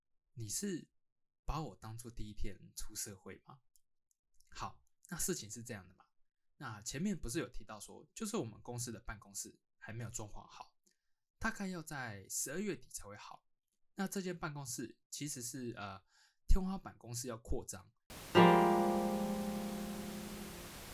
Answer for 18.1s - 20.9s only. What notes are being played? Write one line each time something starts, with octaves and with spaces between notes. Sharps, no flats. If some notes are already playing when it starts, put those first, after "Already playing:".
F3 G3 G#3 A#3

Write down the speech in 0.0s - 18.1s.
你是把我当做第一天出社会吗？好，那事情是这样的嘛。那前面不是有提到说，就是我们公司的办公室还没有装潢好，大概要在十二月底才会好。那这间办公室其实是呃。天花板公司要扩张，